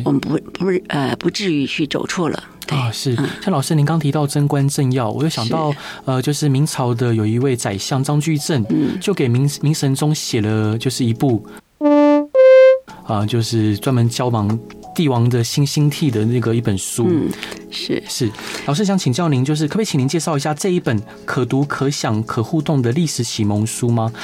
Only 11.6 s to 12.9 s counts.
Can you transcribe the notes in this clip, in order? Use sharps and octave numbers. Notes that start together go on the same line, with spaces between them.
D4
C5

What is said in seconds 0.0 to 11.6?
我们不不呃不至于去走错了。对啊，是像老师您刚提到贞观政要，我又想到呃，就是明朝的有一位宰相张居正，嗯，就给明明神宗写了就是一部